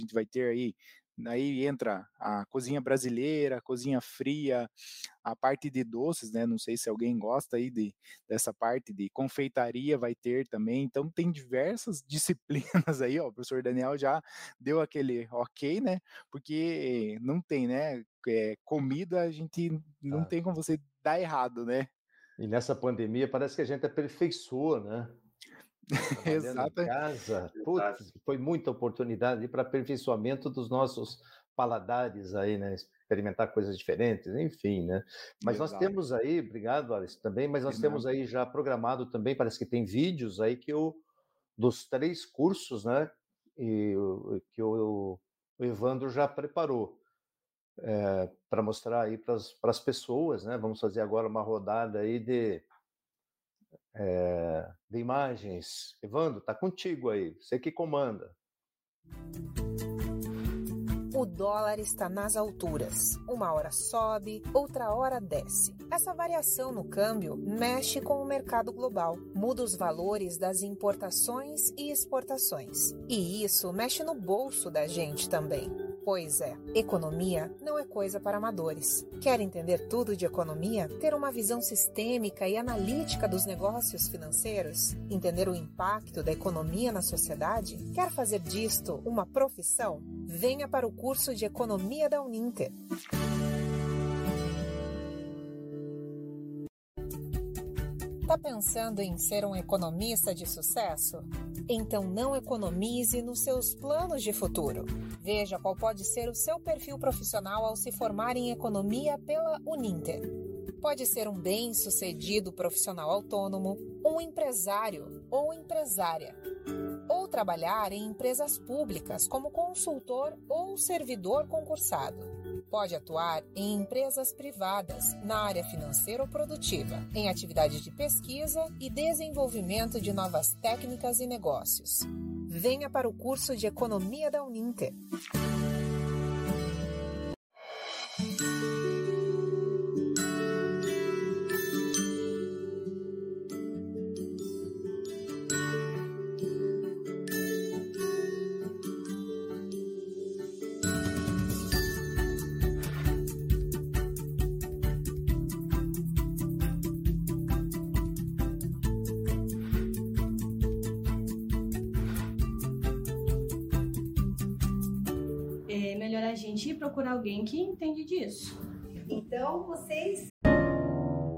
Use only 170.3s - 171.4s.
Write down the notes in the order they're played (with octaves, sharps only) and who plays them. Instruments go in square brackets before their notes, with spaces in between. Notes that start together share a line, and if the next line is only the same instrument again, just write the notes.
[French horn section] E2 [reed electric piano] B2 C#4 D4 [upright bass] D3 [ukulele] F4 D#5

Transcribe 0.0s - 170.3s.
gente vai ter aí Aí entra a cozinha brasileira, a cozinha fria, a parte de doces, né? Não sei se alguém gosta aí de, dessa parte de confeitaria, vai ter também. Então, tem diversas disciplinas aí, ó. O professor Daniel já deu aquele ok, né? Porque não tem, né? É, comida a gente não ah. tem como você dar errado, né? E nessa pandemia parece que a gente aperfeiçoou, né? Exato. Em casa. Putz, foi muita oportunidade para aperfeiçoamento dos nossos paladares aí, né? Experimentar coisas diferentes, enfim, né? Mas Exato. nós temos aí, obrigado, Alice, também, mas nós temos aí já programado também, parece que tem vídeos aí que o dos três cursos, né? E que o, o Evandro já preparou. É, para mostrar aí para as pessoas, né? Vamos fazer agora uma rodada aí de é, de imagens. Evandro, está contigo aí, você que comanda. O dólar está nas alturas. Uma hora sobe, outra hora desce. Essa variação no câmbio mexe com o mercado global, muda os valores das importações e exportações. E isso mexe no bolso da gente também. Pois é, economia não é coisa para amadores. Quer entender tudo de economia? Ter uma visão sistêmica e analítica dos negócios financeiros? Entender o impacto da economia na sociedade? Quer fazer disto uma profissão? Venha para o curso de Economia da Uninter. Tá pensando em ser um economista de sucesso? Então não economize nos seus planos de futuro. Veja qual pode ser o seu perfil profissional ao se formar em economia pela Uninter. Pode ser um bem-sucedido profissional autônomo, um empresário ou empresária, ou trabalhar em empresas públicas como consultor ou servidor concursado. Pode atuar em empresas privadas na área financeira ou produtiva, em atividade de pesquisa e desenvolvimento de novas técnicas e negócios. Venha para o curso de Economia da Uninter. Alguém que entende disso. Então, vocês